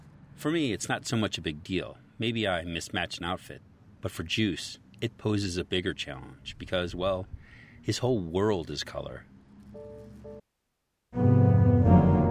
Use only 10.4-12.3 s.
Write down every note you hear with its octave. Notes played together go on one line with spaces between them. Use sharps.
F2 G#2 C3 B3
F1 F#2 D3 D#3 F#3 A#3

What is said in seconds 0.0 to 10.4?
For me, it's not so much a big deal. Maybe I mismatch an outfit. But for Joos, it poses a bigger challenge because, well, his whole world is color.